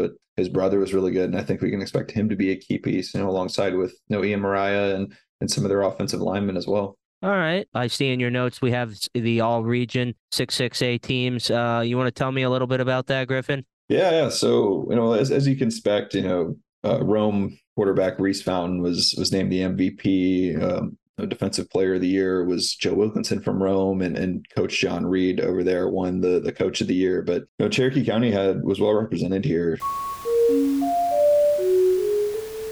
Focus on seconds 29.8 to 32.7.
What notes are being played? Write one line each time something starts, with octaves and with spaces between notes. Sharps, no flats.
C#6
A#4
C#4
F5
D5
F#4
G#4
A4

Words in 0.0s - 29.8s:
but his brother was really good, and I think we can expect him to be a key piece, you know, alongside with you know Ian Mariah and and some of their offensive linemen as well. All right. I see in your notes we have the all region 6-6A teams. Uh, you want to tell me a little bit about that, Griffin? Yeah, yeah. So, you know, as, as you can expect, you know, uh, Rome quarterback Reese Fountain was was named the MVP. Um, defensive player of the year was Joe Wilkinson from Rome, and, and Coach John Reed over there won the the Coach of the Year. But you know, Cherokee County had was well represented here.